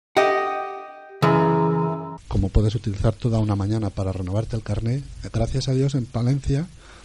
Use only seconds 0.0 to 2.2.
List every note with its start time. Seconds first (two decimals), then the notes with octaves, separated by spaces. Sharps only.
0.17 G4 D#5 F#5
1.22 F#2 C#3 E3